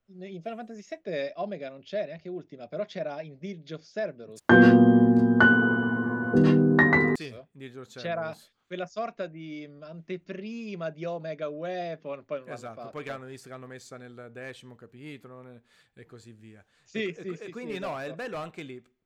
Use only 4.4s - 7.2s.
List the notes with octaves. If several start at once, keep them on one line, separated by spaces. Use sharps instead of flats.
A#2 F#3 B3 G6
F#6
D#3 G3 B3
A#6
B6